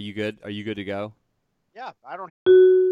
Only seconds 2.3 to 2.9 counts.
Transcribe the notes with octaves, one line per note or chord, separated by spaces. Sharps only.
F#4